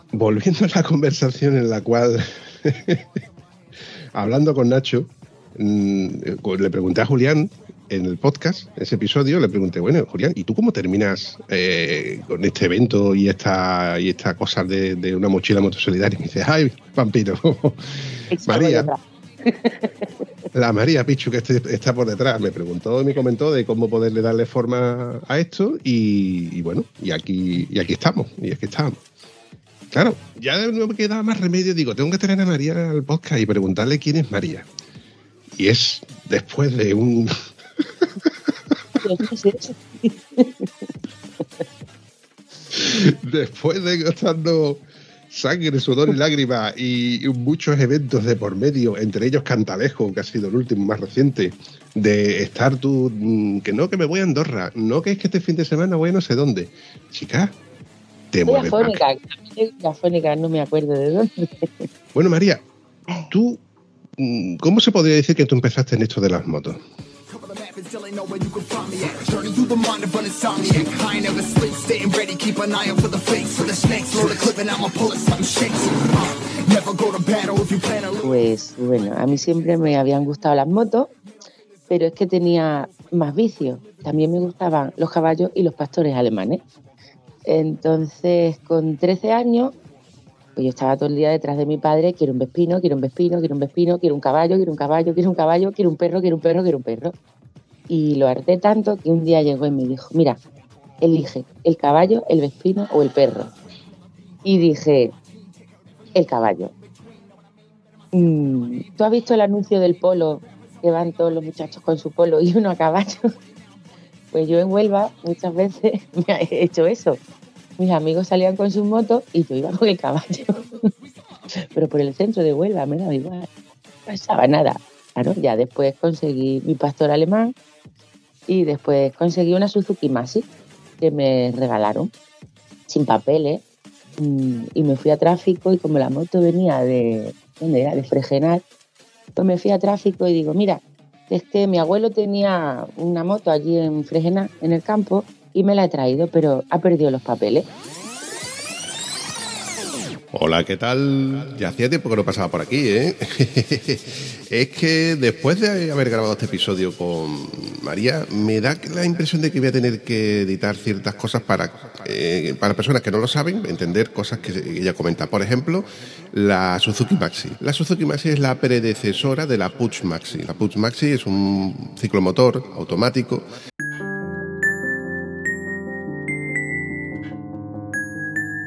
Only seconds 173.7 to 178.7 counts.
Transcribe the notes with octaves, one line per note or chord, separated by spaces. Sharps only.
D3 G#6
G3
F2
G3
G3 A6
C4
F2
C4
G3 A#6
G3
C4
D3
D3 C7
C4
B6
F2
D3
G#2
G#2
G#2
G#2
G#2 G#6
D#3
G#2 A6